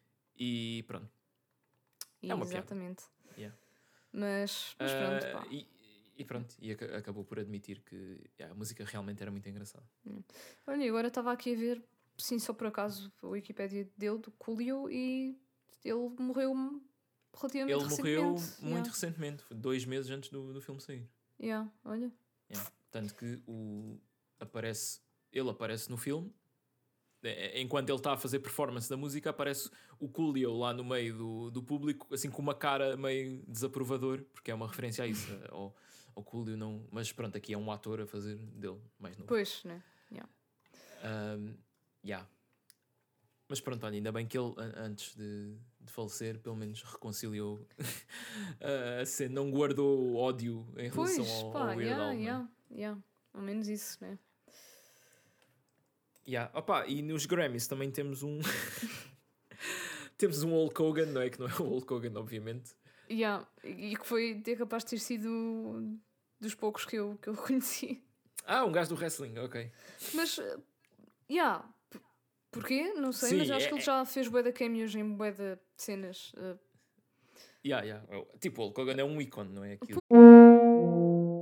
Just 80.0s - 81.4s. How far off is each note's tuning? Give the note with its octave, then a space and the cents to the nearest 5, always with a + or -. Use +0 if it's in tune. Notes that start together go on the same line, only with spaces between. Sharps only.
A#3 +15
F3 -35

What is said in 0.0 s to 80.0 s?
e pronto. É uma piada. Exatamente. Yeah. Mas, mas Ah, pronto, pá. e, e pronto, e aca- acabou por admitir que yeah, a música realmente era muito engraçada. Olha, e agora estava aqui a ver, sim, só por acaso, a Wikipédia dele, do Coolio, e ele morreu relativamente Ele morreu recentemente. muito Yeah. recentemente, dois meses antes do, do filme sair. Yeah, olha. Tanto que o, aparece, ele aparece no filme, eh, enquanto ele está a fazer performance da música, aparece o Coolio lá no meio do, do público, assim com uma cara meio desaprovador, porque é uma referência a isso, ao, ao Coolio não. Mas pronto, aqui é um ator a fazer dele, mais novo. Pois, né? Yeah. Um, yeah. Mas pronto, olha, ainda bem que ele, an- antes de, de falecer, pelo menos reconciliou a cena, não guardou ódio em Pois, relação ao, pá, ao Weird yeah, Al, é? yeah, yeah. Ao menos isso, né? Yeah. Opa, e nos Grammys também temos um. temos um Hulk Hogan, não é? Que não é o Hulk Hogan, obviamente. Yeah. E que foi é capaz de ter sido dos poucos que eu, que eu conheci. Ah, um gajo do wrestling, ok. Mas, yeah. p- Porquê? Não sei, Sim, mas acho é- que ele já fez bué de cameos em bué de cenas. eh, Yeah, yeah. Tipo, o Hulk Hogan é um ícone, não é? Aquilo.